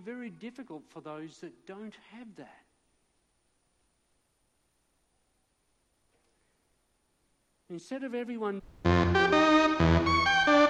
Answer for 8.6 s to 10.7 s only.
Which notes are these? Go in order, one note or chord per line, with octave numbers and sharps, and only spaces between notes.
F2
G4
D#4
E2
C#6
G5
D4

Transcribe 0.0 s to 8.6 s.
very difficult for those that don't have that. Instead of everyone